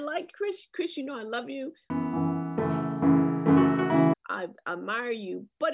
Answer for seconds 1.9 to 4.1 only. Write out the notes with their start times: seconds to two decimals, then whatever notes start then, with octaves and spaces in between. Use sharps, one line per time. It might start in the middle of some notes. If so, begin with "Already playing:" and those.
Already playing: F#2 E3 B3
2.13 F#2 E3
2.57 F#2 C#3 E3 A3
3.02 F#2 C#3 E3
3.46 F#2 C#3 E3 A3
3.57 F#4
3.79 F#4
3.90 C#3 E3 E4